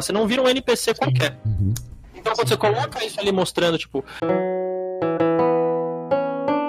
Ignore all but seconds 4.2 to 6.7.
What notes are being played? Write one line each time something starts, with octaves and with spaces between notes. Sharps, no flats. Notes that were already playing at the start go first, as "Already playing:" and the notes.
E3
F#3
E3
E3
B3
C#4
D4